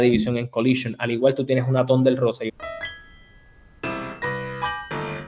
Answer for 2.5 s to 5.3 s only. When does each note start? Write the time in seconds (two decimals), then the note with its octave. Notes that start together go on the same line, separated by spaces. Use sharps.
2.60 D#5 E5
2.81 G#6 B6 G7
3.83 E1 C2 C3 E4 E7
4.22 C2 B4 A#6
4.62 G#5 B5 D6 G6 A#6 F#7
4.91 G1 D#2 A3 D#4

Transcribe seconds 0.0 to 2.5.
división en Collision. Al igual tú tienes una Ton del Rosa y